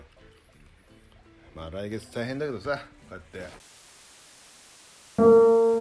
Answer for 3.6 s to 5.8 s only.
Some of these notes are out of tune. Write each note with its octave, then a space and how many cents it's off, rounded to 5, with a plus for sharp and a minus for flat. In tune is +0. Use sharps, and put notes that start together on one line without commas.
A#3 -35